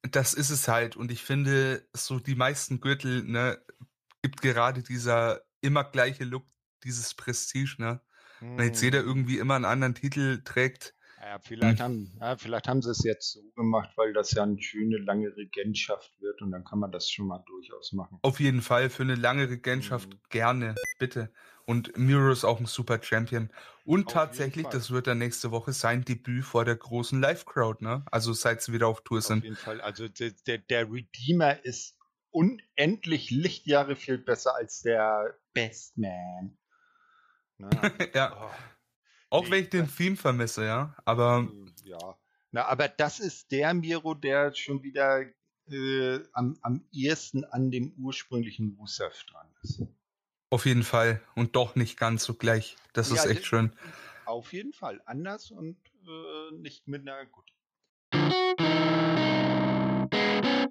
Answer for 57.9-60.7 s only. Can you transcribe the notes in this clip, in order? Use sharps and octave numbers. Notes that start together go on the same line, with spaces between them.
D3 F3
F#4
E3 D#4
C2 D#4
G#3 B3
B3 C#4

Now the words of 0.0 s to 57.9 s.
Das ist es halt. Und ich finde, so die meisten Gürtel, ne, gibt gerade dieser immer gleiche Look, dieses Prestige, ne. Hm. Wenn jetzt jeder irgendwie immer einen anderen Titel trägt, ja, vielleicht, haben, ja, vielleicht haben sie es jetzt so gemacht, weil das ja eine schöne lange Regentschaft wird und dann kann man das schon mal durchaus machen. Auf jeden Fall für eine lange Regentschaft mhm. gerne, bitte. Und Miro ist auch ein super Champion. Und auf tatsächlich, das wird dann nächste Woche sein Debüt vor der großen Live-Crowd, ne? Also seit sie wieder auf Tour sind. Auf jeden Fall. Also der, der Redeemer ist unendlich Lichtjahre viel besser als der Best Man. Ne? ja. Oh. Auch wenn ich den Theme vermisse, ja. Aber. Hm, ja. Na, aber das ist der Miro, der schon wieder äh, am, am ehesten an dem ursprünglichen Rusev dran ist. Auf jeden Fall. Und doch nicht ganz so gleich. Das ja, ist echt schön. Auf jeden Fall. Anders und äh, nicht minder gut.